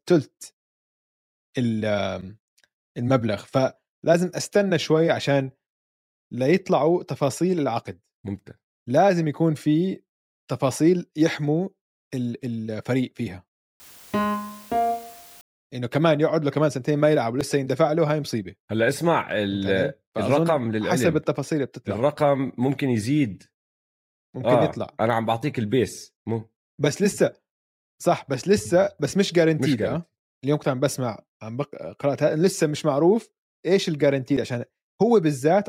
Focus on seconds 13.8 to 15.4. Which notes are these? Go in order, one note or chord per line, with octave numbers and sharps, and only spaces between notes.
G#3
A#3